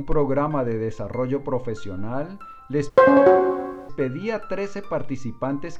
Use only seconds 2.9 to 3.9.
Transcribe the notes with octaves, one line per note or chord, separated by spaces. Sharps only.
C5
C#4
C#5
F#4